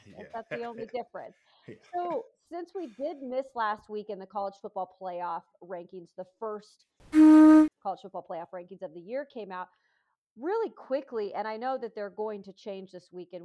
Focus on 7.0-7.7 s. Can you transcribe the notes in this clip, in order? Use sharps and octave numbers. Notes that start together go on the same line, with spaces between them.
D#4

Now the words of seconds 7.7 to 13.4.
college football playoff rankings of the year came out really quickly, and I know that they're going to change this weekend.